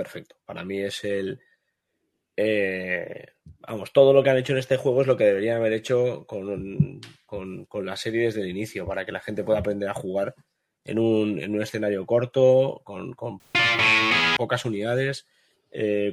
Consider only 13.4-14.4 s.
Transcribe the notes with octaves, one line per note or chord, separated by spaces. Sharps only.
F4 D5
A2
B3 G#4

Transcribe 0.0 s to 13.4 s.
perfecto. Para mí es el... eh, vamos, todo lo que han hecho en este juego es lo que deberían haber hecho con, con, la serie desde el inicio, para que la gente pueda aprender a jugar en un, en un escenario corto, con, con